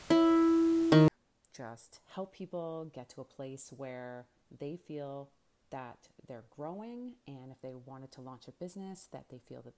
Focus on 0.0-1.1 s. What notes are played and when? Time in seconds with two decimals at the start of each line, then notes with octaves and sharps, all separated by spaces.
0.10 E4
0.92 D#3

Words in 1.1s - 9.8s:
just help people get to a place where they feel that they're growing and if they wanted to launch a business that they feel that